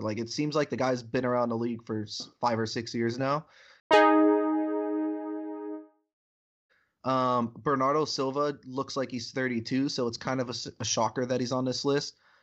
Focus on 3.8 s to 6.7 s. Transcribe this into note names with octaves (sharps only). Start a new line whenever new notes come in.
D#4 G#4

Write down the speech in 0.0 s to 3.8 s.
Like it seems like the guy's been around the league for five or six years now.